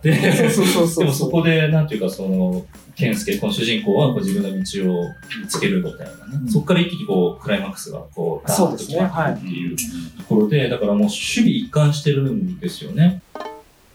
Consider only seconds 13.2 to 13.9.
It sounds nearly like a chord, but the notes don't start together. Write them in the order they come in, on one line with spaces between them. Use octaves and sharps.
D#4 F4 A4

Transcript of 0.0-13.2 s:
そうそうそうそう。でもそこで、なんていうか、その、健介、この主人公はこう自分の道を見つけるみたいなね。うんそこから一気にこう、クライマックスがこう、そうですねダーッと決まっていくっていうところで、だからもう守備一貫してるんですよね。